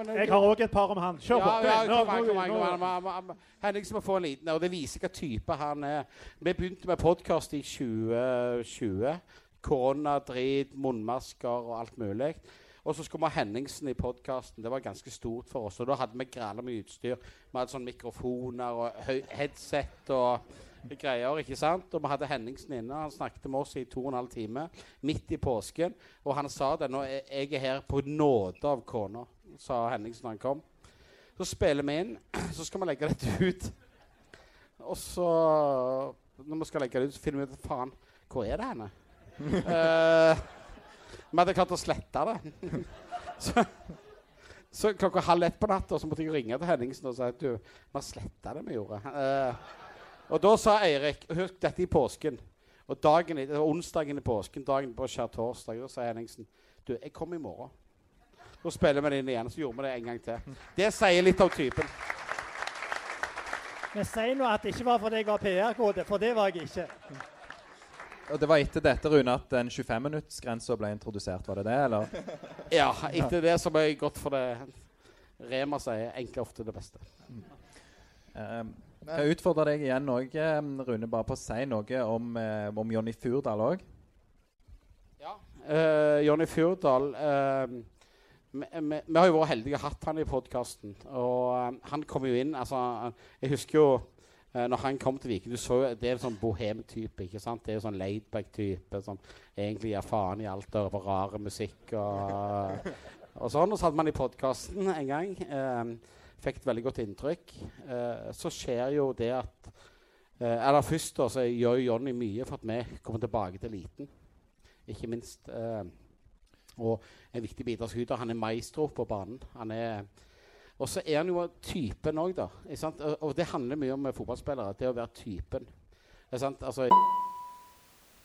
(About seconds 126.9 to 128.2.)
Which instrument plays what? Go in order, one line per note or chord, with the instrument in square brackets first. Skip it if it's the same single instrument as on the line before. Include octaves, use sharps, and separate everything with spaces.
[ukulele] B5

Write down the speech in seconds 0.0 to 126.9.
men, Jeg har òg et par om han. Kjør på. ja, ja, kom an, kom Henningsen må få en liten Og det viser hva type han er. Vi begynte med podkast i 2020. Koronadrit, munnmasker og alt mulig. Og så skulle vi ha Henningsen i podkasten. Det var ganske stort for oss. Og da hadde vi græla mye utstyr. Vi hadde sånn mikrofoner og headset og greier. ikke sant? Og vi hadde Henningsen inne. Han snakket med oss i to og en halv time midt i påsken. Og han sa det. Nå jeg er her på nåde av kona, sa Henningsen da han kom. Så spiller vi inn. Så skal vi legge dette ut. Og så Når vi skal legge det ut, så finner vi ut faen, hvor er det henne? Eh, Vi hadde klart å slette det. så, så klokka halv ett på natta måtte jeg ringe til Henningsen og si at du, vi har sletta det vi gjorde. Eh, og da sa Eirik Husk dette i påsken. Og dagen, det var onsdagen i påsken, dagen på skjærtorsdag, da sa Henningsen Du, jeg kommer i morgen. Nå spiller vi det inn igjen. Så gjorde vi det en gang til. Det sier litt om typen. Men sier nå at det ikke var fordi jeg var PR-kode, for det var jeg ikke. Og det var etter dette, Rune, at den 25-minuttsgrensa ble introdusert, var det det, eller? Ja, etter det så ble jeg gått for det Rema sier egentlig ofte det beste. Um, jeg utfordrer deg igjen òg, Rune, bare på å si noe om, eh, om Jonny Furdal òg. Ja. Uh, Jonny Fjordal eh, vi, vi, har jo vært heldige og hatt han i podkasten. Og eh, han kom jo inn altså, Jeg husker jo eh, når han kom til Viking du så jo, Det er en sånn bohem-type. ikke sant? Det er jo sånn laidback-type som egentlig gir faen i alt og på rare musikk og, og sånn. Og så hadde man i podkasten en gang. Uh, fikk et veldig godt inntrykk. Uh, så skjer jo det at Eller først da, så gjør jo Jonny mye for at vi kommer tilbake til eliten ikke minst. Og en viktig bidragsyter. Han er maestro på banen. Han er og så er han jo typen òg, da. Og, det handler mye om fotballspillere. Det å være typen. Altså